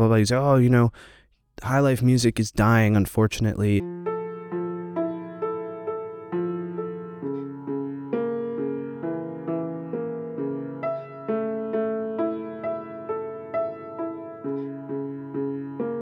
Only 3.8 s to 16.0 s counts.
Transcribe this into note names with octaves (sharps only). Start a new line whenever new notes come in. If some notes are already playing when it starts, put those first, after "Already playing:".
Already playing: F3
A4
F3
E4
A4
A4
F3
A4
C#3
C#3
A#3
C#3
E3
E3
A#3
C#3
E5
A3
A3
E4
E5
A4
E5
E4
C#3
C#3
C#3
A#3